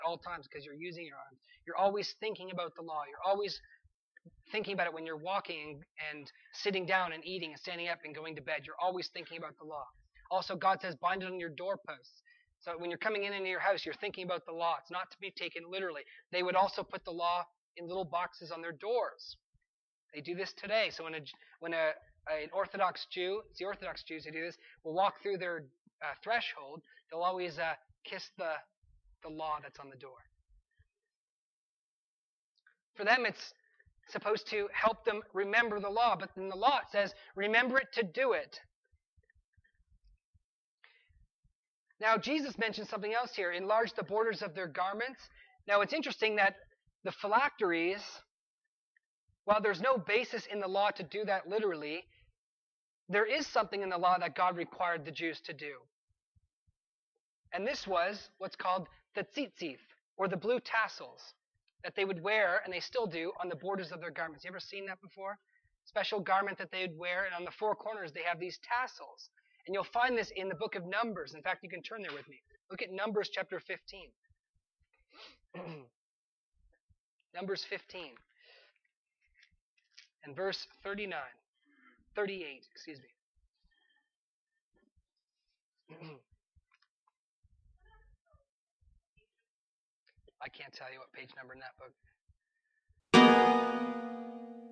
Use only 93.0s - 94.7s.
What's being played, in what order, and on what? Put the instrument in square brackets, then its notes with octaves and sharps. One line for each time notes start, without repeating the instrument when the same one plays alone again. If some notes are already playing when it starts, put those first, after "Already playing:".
[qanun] A#3 B3 G#4 D#5